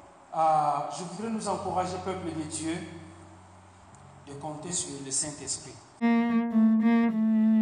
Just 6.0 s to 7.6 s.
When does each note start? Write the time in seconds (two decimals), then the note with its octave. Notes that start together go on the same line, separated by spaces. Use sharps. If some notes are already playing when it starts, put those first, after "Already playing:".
Already playing: A#3
6.52 A3
6.83 A#3
7.13 A3